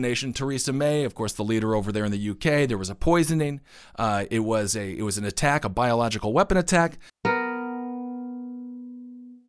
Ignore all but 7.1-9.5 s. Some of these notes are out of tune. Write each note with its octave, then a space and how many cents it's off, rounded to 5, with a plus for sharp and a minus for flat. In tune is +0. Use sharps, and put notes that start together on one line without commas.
B3 +0 A#4 +0